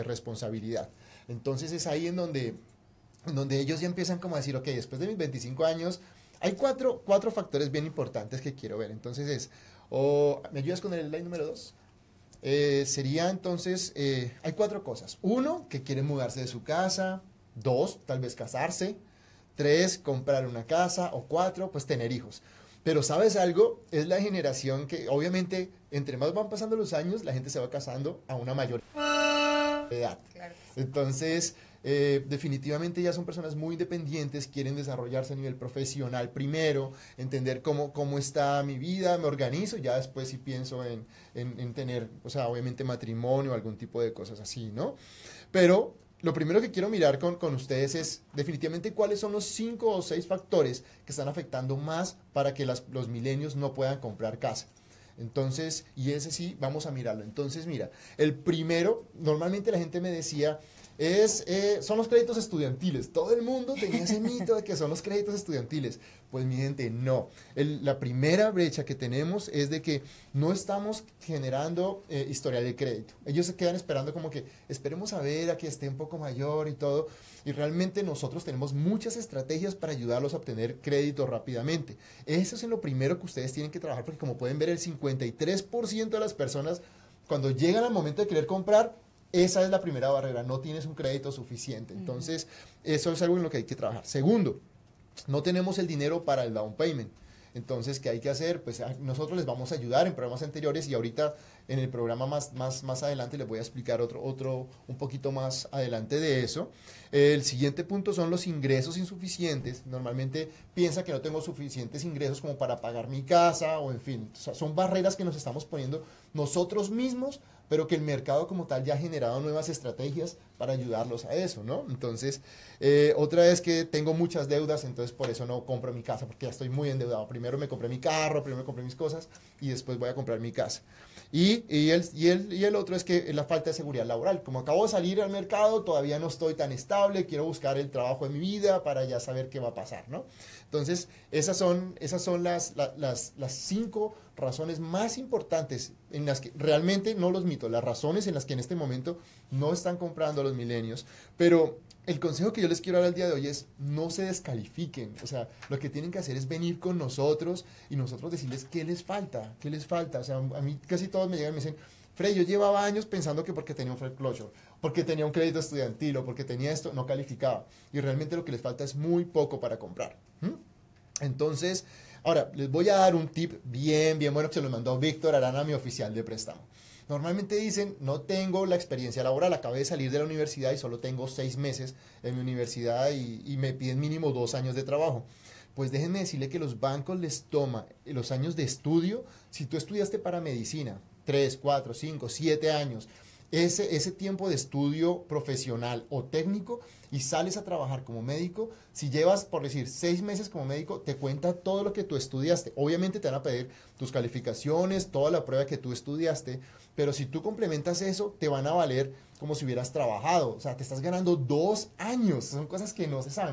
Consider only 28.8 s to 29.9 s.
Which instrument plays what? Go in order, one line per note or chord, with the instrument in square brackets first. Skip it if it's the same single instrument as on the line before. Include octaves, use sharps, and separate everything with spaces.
[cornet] D4 [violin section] D#5 E6 F#6